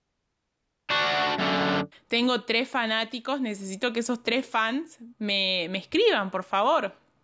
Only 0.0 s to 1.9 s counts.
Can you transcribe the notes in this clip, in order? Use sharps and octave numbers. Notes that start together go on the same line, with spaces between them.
D4 F#4
F#2 D3